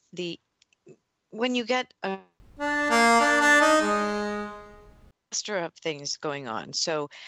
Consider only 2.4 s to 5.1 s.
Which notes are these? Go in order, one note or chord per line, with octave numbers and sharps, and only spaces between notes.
D4
A#3
D4
D4
D#4
G#3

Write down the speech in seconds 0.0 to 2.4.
the when you get a